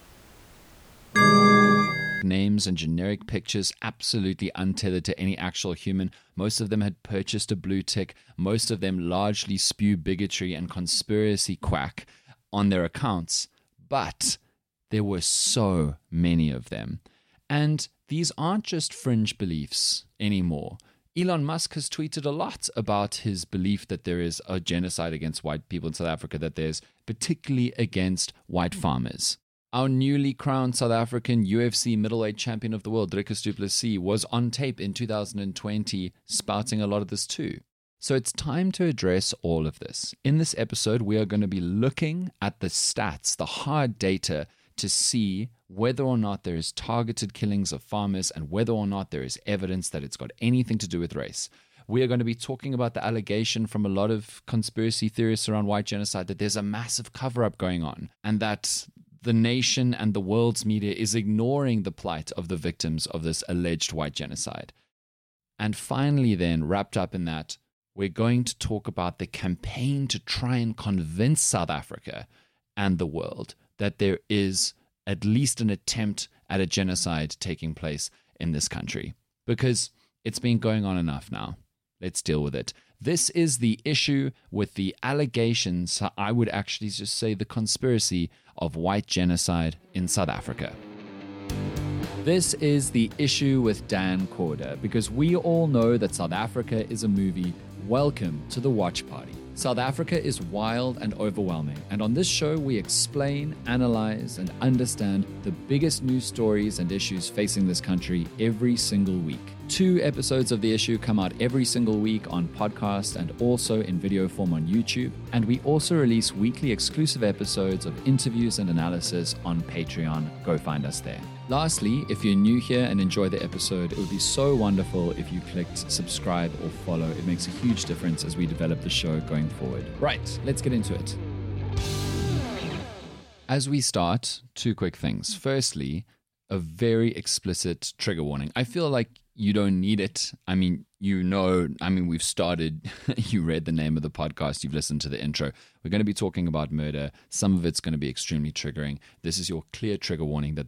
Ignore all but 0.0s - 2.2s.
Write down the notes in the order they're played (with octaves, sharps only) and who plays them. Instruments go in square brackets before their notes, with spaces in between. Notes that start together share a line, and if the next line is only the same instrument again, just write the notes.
[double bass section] B2 D#3 G3 [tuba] G#3 [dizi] D6 [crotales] G#6 C7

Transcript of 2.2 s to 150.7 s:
names and generic pictures, absolutely untethered to any actual human. Most of them had purchased a blue tick. Most of them largely spew bigotry and conspiracy quack on their accounts. But there were so many of them. And these aren't just fringe beliefs anymore. Elon Musk has tweeted a lot about his belief that there is a genocide against white people in South Africa, that there's particularly against white farmers. Our newly crowned South African UFC middleweight champion of the world, Dricus du Plessis, was on tape in 2020 spouting a lot of this too. So it's time to address all of this. In this episode, we are going to be looking at the stats, the hard data to see whether or not there is targeted killings of farmers and whether or not there is evidence that it's got anything to do with race. We are going to be talking about the allegation from a lot of conspiracy theorists around white genocide that there's a massive cover up going on and that the nation and the world's media is ignoring the plight of the victims of this alleged white genocide. And finally, then, wrapped up in that, we're going to talk about the campaign to try and convince South Africa and the world that there is at least an attempt at a genocide taking place in this country. Because it's been going on enough now. Let's deal with it. This is the issue with the allegations, I would actually just say the conspiracy of white genocide in South Africa. This is the issue with Dan Corder because we all know that South Africa is a movie. Welcome to the watch party. South Africa is wild and overwhelming, and on this show, we explain, analyze, and understand the biggest news stories and issues facing this country every single week. Two episodes of the issue come out every single week on podcast and also in video form on YouTube. And we also release weekly exclusive episodes of interviews and analysis on Patreon. Go find us there. Lastly, if you're new here and enjoy the episode, it would be so wonderful if you clicked subscribe or follow. It makes a huge difference as we develop the show going forward. Right, let's get into it. As we start, two quick things. Firstly, a very explicit trigger warning. I feel like you don't need it. I mean, you know, I mean, we've started, you read the name of the podcast, you've listened to the intro. We're going to be talking about murder. Some of it's going to be extremely triggering. This is your clear trigger warning that